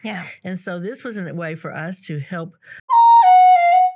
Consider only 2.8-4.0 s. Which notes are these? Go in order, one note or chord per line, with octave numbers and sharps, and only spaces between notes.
C6
A#5
F#5
F5
F#5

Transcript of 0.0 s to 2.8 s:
Yeah. And so this was a way for us to help